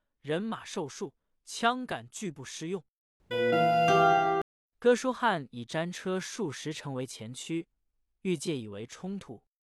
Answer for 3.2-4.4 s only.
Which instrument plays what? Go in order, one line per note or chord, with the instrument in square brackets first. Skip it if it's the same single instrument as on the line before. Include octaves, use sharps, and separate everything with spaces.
[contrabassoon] A#2 [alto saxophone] B4
[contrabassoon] E3 [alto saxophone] F5
[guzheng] G4